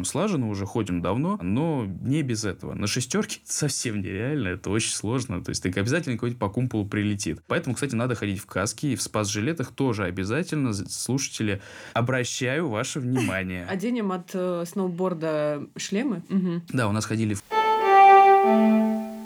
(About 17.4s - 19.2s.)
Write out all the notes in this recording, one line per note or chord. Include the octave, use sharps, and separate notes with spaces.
A4
G4
A3